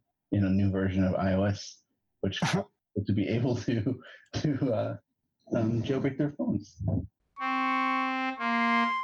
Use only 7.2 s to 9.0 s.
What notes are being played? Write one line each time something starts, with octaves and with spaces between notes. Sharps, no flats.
C4 C#6
A#3 C6